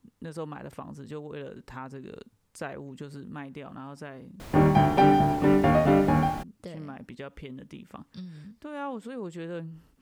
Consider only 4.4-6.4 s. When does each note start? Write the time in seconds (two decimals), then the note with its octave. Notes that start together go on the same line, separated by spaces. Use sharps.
4.53 D#2 D#3 G3
4.75 D2 G5
4.97 D3 G3 G5
5.20 D2
5.42 D3 G3
5.64 D#2 F5
5.75 D#5
5.85 D3 G3 F5
6.08 D#2 G#5
6.22 G5